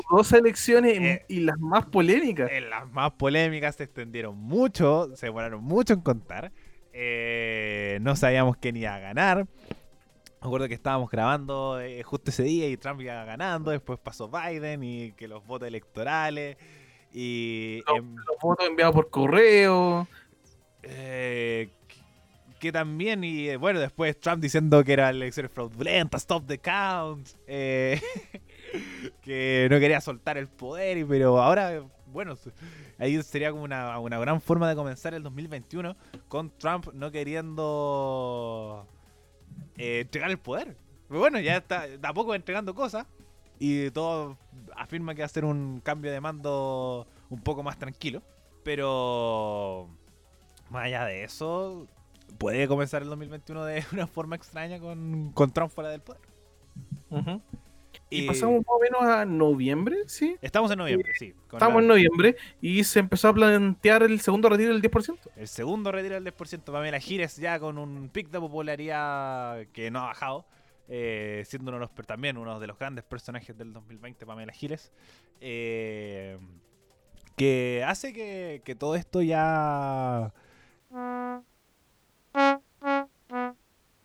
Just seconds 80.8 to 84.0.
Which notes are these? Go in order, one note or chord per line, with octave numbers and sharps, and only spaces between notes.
B3
C#4
C#4
B3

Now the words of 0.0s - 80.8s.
dos elecciones Eh, y las más polémicas. En las más polémicas se extendieron mucho, se demoraron mucho en contar. Eh, no sabíamos quién iba a ganar. Me acuerdo que estábamos grabando justo ese día y Trump iba ganando. Después pasó Biden y que los votos electorales. Y No, em, Los votos enviados por correo. Eh, que, también, y eh, bueno, después Trump diciendo que era elecciones fraudulentas, stop the count, eh, que no quería soltar el poder, pero ahora, bueno, ahí sería como una, una gran forma de comenzar el 2021 con Trump no queriendo eh, entregar el poder. Pero bueno, ya está, tampoco entregando cosas, y todo afirma que va a ser un cambio de mando un poco más tranquilo, pero más allá de eso, puede comenzar el 2021 de una forma extraña con, con Trump fuera del poder. Y, pasamos más o menos a noviembre, ¿sí? Estamos en noviembre, sí. Estamos la- en noviembre y se empezó a plantear el segundo retiro del 10%. El segundo retiro del 10%. Pamela Gires ya con un pic de popularidad que no ha bajado. eh, siendo uno de los, también uno de los grandes personajes del 2020, Pamela Gires. eh, que hace que, que todo esto ya